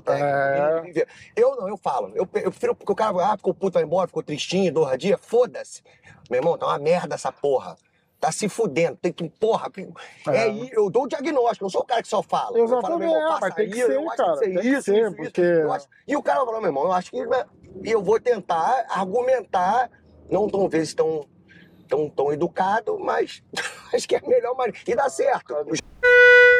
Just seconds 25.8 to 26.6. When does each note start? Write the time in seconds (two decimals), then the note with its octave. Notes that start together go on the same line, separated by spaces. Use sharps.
26.04 B4